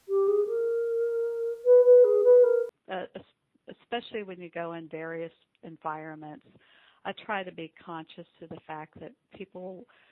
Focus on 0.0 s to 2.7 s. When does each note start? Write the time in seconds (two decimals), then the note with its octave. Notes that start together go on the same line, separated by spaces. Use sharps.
0.08 G4
0.28 G#4
0.47 A#4
1.65 B4
1.85 B4
2.04 G#4
2.24 B4
2.43 A#4